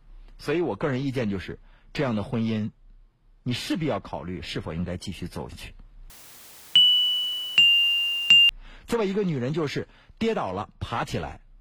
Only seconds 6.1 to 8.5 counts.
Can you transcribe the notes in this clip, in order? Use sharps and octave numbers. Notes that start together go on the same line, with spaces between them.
F#7
F7
F7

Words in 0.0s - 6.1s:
所以我个人意见就是，这样的婚姻，你势必要考虑是否应该继续走下去。